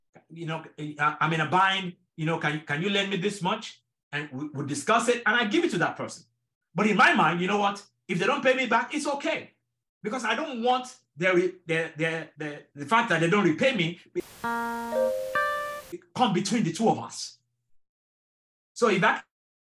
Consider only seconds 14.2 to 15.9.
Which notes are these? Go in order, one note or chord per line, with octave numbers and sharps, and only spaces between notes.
A#3
C5 D#5
D5 G6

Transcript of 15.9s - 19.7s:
come between the two of us. So if I